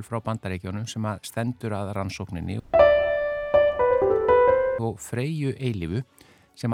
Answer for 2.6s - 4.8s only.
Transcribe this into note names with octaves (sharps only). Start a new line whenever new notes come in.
E5
D5
D5
B4
C5
G4
A4
B4
C5